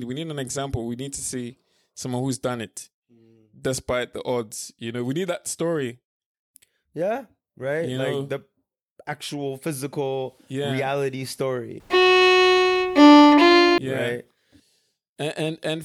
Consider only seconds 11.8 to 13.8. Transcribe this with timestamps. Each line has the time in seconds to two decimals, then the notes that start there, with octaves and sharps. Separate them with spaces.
11.91 F#4
12.96 D4
13.39 F4